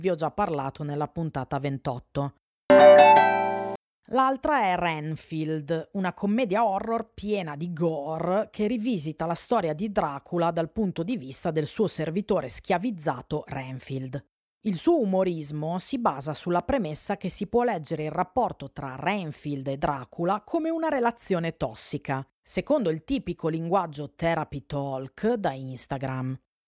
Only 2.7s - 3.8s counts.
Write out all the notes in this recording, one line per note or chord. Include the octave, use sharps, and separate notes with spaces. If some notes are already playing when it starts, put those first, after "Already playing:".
Already playing: A2 G3 C4
D5 F#5
F#5 A5
E5 G5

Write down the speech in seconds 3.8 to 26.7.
L'altra è Renfield, una commedia horror piena di gore che rivisita la storia di Dracula dal punto di vista del suo servitore schiavizzato Renfield. Il suo umorismo si basa sulla premessa che si può leggere il rapporto tra Renfield e Dracula come una relazione tossica, secondo il tipico linguaggio therapy talk da Instagram.